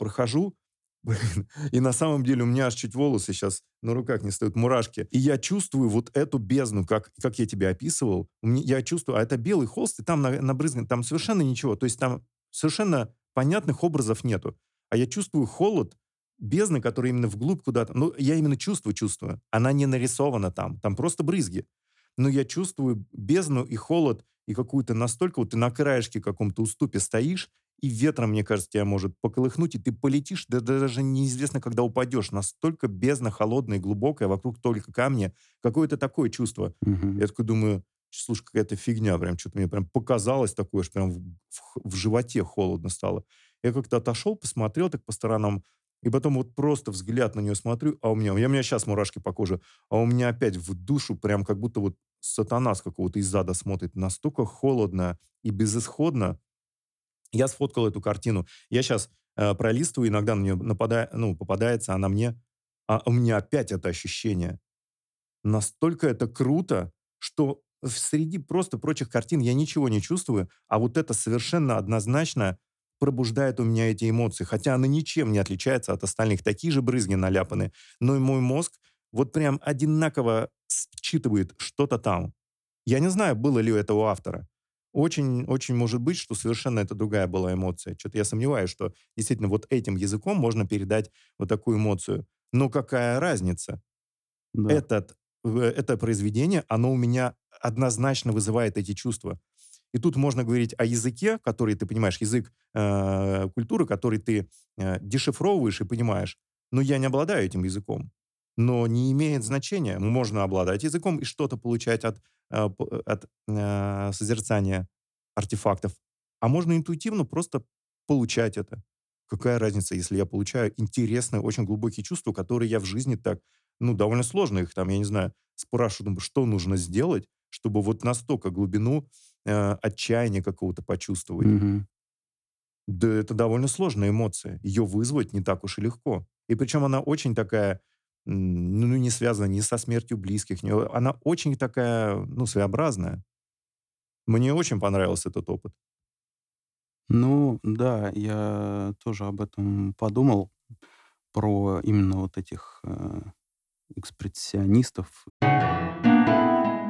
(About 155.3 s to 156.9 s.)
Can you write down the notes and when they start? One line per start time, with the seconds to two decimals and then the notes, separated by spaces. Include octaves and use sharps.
155.42 C#3 C#4 D#4 G#4 F#5
155.60 F2 E3
156.04 A#3 B3 D4
156.27 B3 C4 E4 G#4 A4
156.64 G#3